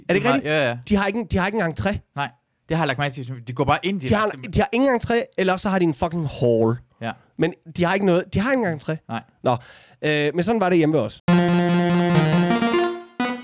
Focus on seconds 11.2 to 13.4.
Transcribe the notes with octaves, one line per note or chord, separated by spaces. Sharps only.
F3
D#3
F3
A#3
A#3
F4
B3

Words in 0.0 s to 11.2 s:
Er det ikke rigtigt? Ja, ja. De har ikke, de har ikke en entré. Nej, det har jeg lagt mærke til. De går bare ind. De har, de har ingen entré, eller også så har de en fucking hall. Ja, Men de har ikke noget. De har ikke engang entré. nej. Nå, øh, men sådan var det hjemme ved os.